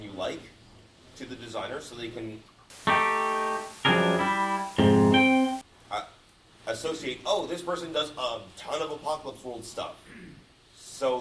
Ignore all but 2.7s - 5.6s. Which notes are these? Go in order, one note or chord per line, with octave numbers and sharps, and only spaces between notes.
A3 D#4 G4
F#2 F3 G3 D4 G#4 A#4
G3 E4
F2 G#2 C3
C4 G5